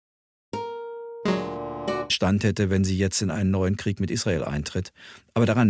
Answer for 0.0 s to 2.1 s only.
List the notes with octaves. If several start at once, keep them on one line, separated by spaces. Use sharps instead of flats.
A#4
D2 A#2 D3 F#3 G#3
F#4 D5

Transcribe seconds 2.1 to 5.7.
Stand hätte, wenn sie jetzt in einen neuen Krieg mit Israel eintritt. Aber daran